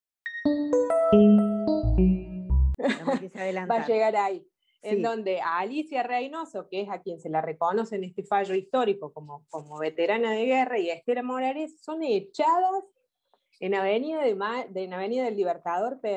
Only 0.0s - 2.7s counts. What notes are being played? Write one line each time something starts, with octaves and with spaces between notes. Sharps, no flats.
A#6
D4
B4
E5
G#3
E5
D#4
A1
F#3
C2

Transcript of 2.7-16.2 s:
va a llegar ahí en donde a Alicia Reynoso, que es a quien se la reconoce en este fallo histórico como, como veterana de guerra, y a Esther Morales son echadas en Avenida, de, en Avenida del Libertador,